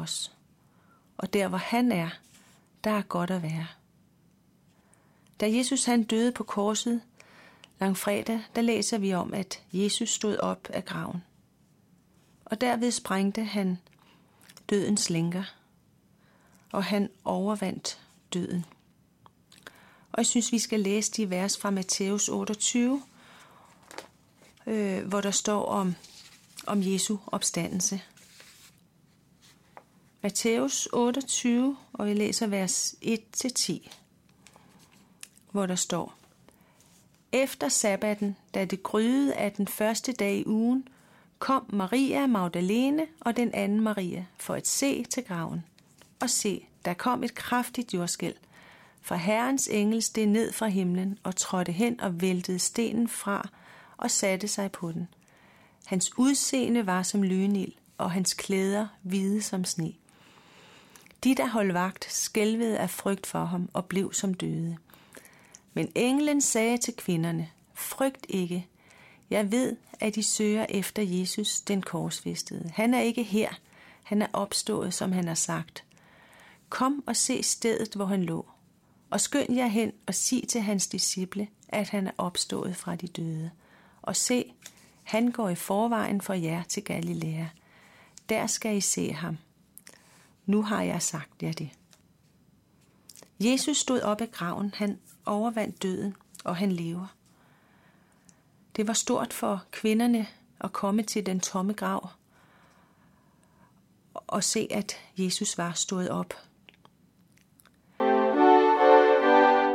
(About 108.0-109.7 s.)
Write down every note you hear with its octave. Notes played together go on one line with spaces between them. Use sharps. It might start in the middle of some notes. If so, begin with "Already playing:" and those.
Already playing: A3 C4 G4
D4 F#4 A4
D4 F#4 A4 C5
B3 D4 G4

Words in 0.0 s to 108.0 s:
os. Og der, hvor han er, der er godt at være. Da Jesus han døde på korset, langfredag, der læser vi om, at Jesus stod op af graven. Og derved sprængte han dødens lænker, og han overvandt døden. Og jeg synes, vi skal læse de vers fra Matthæus 28, øh, hvor der står om, om Jesu opstandelse. Matthæus 28, og vi læser vers 1-10, hvor der står, Efter sabbaten, da det gryede af den første dag i ugen, kom Maria Magdalene og den anden Maria for at se til graven. Og se, der kom et kraftigt jordskæld, for Herrens engel steg ned fra himlen og trådte hen og væltede stenen fra og satte sig på den. Hans udseende var som lynild, og hans klæder hvide som sne. De, der holdt vagt, skælvede af frygt for ham og blev som døde. Men englen sagde til kvinderne, frygt ikke. Jeg ved, at I søger efter Jesus, den korsfæstede. Han er ikke her. Han er opstået, som han har sagt. Kom og se stedet, hvor han lå. Og skynd jer hen og sig til hans disciple, at han er opstået fra de døde. Og se, han går i forvejen for jer til Galilea. Der skal I se ham. Nu har jeg sagt jer det. Jesus stod op af graven, han overvandt døden, og han lever. Det var stort for kvinderne at komme til den tomme grav og se, at Jesus var stået op.